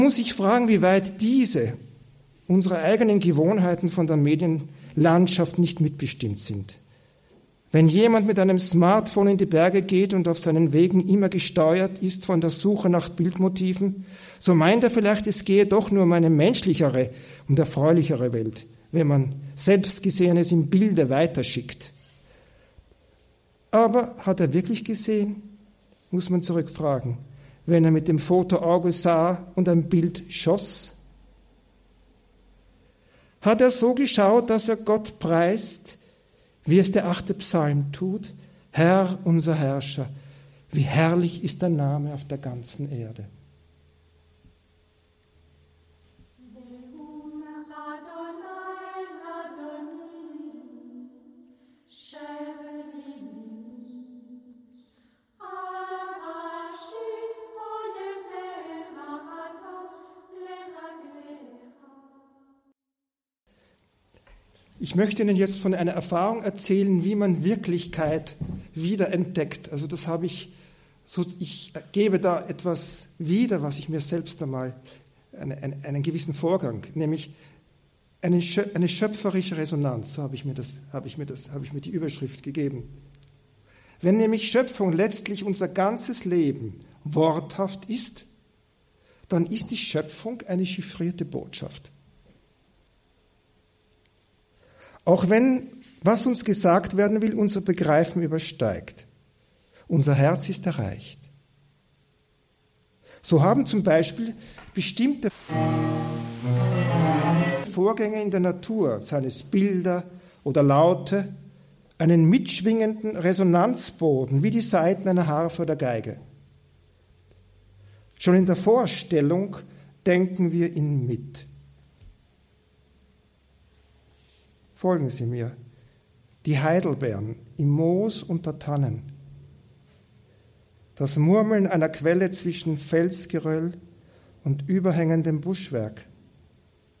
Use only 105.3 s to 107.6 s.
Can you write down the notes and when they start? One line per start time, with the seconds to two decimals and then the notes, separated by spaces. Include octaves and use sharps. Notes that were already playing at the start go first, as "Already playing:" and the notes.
105.49 A#2 D#3
106.41 B2
106.56 F#3
106.71 F3
106.87 C#3 E3
106.98 D#3
107.10 D3
107.21 E3
107.33 C#3 F3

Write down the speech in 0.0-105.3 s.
muss sich fragen, wie weit diese, unsere eigenen Gewohnheiten von der Medienlandschaft nicht mitbestimmt sind. Wenn jemand mit einem Smartphone in die Berge geht und auf seinen Wegen immer gesteuert ist von der Suche nach Bildmotiven, so meint er vielleicht, es gehe doch nur um eine menschlichere und erfreulichere Welt, wenn man Selbstgesehenes im Bilde weiterschickt. Aber hat er wirklich gesehen? Muss man zurückfragen wenn er mit dem Fotoauge sah und ein Bild schoss? Hat er so geschaut, dass er Gott preist, wie es der achte Psalm tut? Herr, unser Herrscher, wie herrlich ist dein Name auf der ganzen Erde. Ich möchte Ihnen jetzt von einer Erfahrung erzählen, wie man Wirklichkeit wiederentdeckt. Also das habe ich, so, ich gebe da etwas wieder, was ich mir selbst einmal, eine, eine, einen gewissen Vorgang, nämlich eine, eine schöpferische Resonanz, so habe ich, mir das, habe, ich mir das, habe ich mir die Überschrift gegeben. Wenn nämlich Schöpfung letztlich unser ganzes Leben worthaft ist, dann ist die Schöpfung eine chiffrierte Botschaft. Auch wenn, was uns gesagt werden will, unser Begreifen übersteigt. Unser Herz ist erreicht. So haben zum Beispiel bestimmte